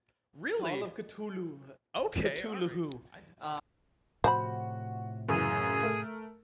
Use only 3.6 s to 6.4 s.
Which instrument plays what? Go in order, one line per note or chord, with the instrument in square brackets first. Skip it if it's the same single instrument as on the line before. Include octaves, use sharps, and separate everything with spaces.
[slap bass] A2 C3 F3 [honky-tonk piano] F#4 [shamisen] C5 G#5 B5
[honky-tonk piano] F#2 C#3 E3 [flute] G#4
[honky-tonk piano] A3 A#4